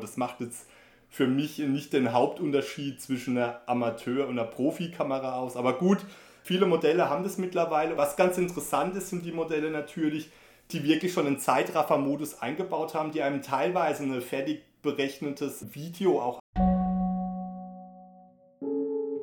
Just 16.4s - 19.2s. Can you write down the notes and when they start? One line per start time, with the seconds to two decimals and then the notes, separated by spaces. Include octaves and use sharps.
16.56 F#3 B3 C#5 F#5
18.62 C#4 G#4 A4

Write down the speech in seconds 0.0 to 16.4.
Das macht jetzt für mich nicht den Hauptunterschied zwischen einer Amateur- und einer Profikamera aus. Aber gut, viele Modelle haben das mittlerweile. Was ganz interessant ist, sind die Modelle natürlich, die wirklich schon einen Zeitraffer-Modus eingebaut haben, die einem teilweise eine fertig berechnetes Video auch